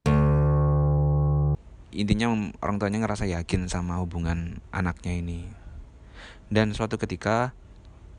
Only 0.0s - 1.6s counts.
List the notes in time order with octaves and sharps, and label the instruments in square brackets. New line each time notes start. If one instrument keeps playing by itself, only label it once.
[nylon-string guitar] D2